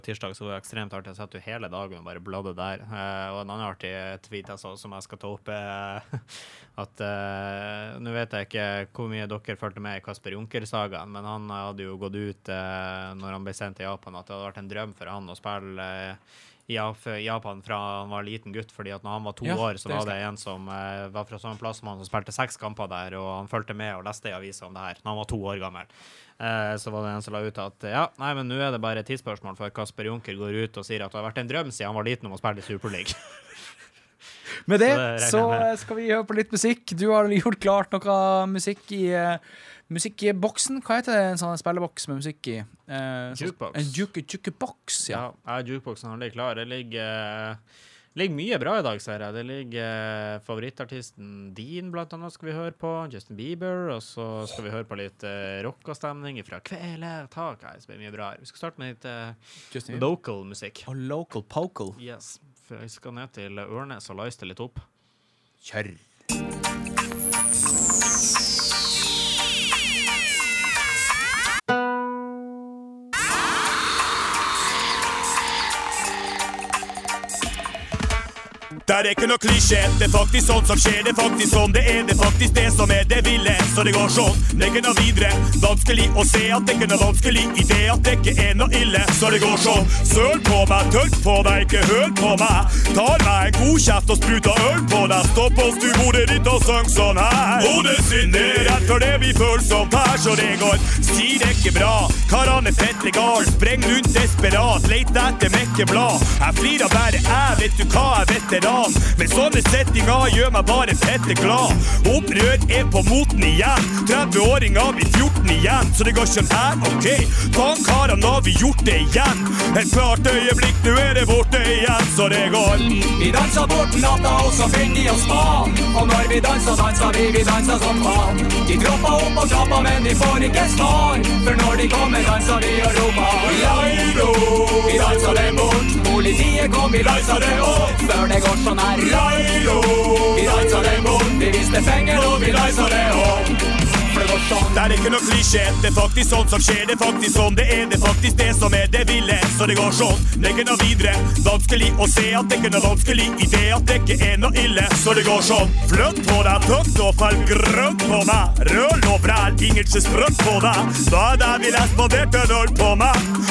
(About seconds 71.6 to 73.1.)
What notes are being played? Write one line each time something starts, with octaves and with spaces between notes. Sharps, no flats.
B3 B4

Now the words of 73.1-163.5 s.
Det er ikke noe klisjé, det er faktisk sånn som skjer. Det er faktisk sånn det er, det er faktisk det som er det ville. Så det går sånn, det er ikke noe videre. Vanskelig å se at det ikke er noe vanskelig i det at det ikke er noe ille. Så det går sånn, søl på meg, tørk på deg, ikke hør på meg. Tar meg en god kjeft og spruter øl på deg. Stopp oss, du stuebordet ditt og syng sånn her. Hodet sitt ned, rett før det blir følsomt her, så det går. Si det er ikke bra, karene fetter gal. Spreng rundt desperat, leit etter mekkeblad. Jeg flirer bare, jeg vet du hva, jeg er veteran. Men sånne settinger gjør meg bare fette glad. Opprør er på moten igjen. 30-åringer blir 14 igjen, så det går sånn her, ok. Faen, karene, har vi gjort det igjen. Et klart øyeblikk, nå er det borte igjen, så det går. Vi danser bort natta, og så finner de oss faen. Og når vi danser, danser vi, vi danser som faen. De dropper opp og trappa, men de får ikke svar. For når de kommer, danser vi og roper. Vi danser dem bort. Politiet kom, vi danser det opp. Før det går sånn her. Lairo. Vi danser dem bort. Vi visste fenger, og vi danser det opp. Det sånn. Det er ikke noe klisjé, det er faktisk sånn som skjer. Det er faktisk sånn det er, det faktisk det som er det ville. Så det går sånn, det er ikke noe videre. Vanskelig å se at det ikke er noe vanskelig i det at det ikke er noe ille. Så det går sånn, flytt på deg, tøft og farg grønt på meg. Rød og bræl, ingen sprøtt på deg. Da er det vi lest på det, øl på meg.